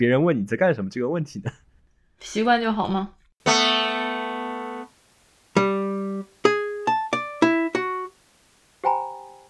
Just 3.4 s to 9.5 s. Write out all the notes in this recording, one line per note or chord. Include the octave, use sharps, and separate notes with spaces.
A3 B3
G3
G#4
A5
D5
E4
F#4
G4 C5 G5 G#5 A#5 B5